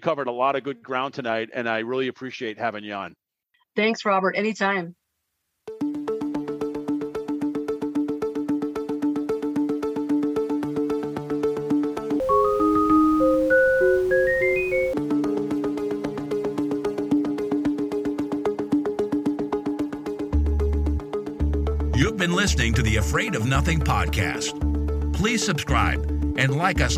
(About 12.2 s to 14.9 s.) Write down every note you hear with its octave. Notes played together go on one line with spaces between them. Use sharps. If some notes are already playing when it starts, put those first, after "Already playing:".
Already playing: C5
G#4 C#6
D#6
D#4 D#6
D#6
D#4 D#6
C5
C5 F#6
F#4
C5 G#6
A#6
F#4 C7
D#7
C5 C#7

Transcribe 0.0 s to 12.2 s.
covered a lot of good ground tonight, and I really appreciate having you on. thanks robert anytime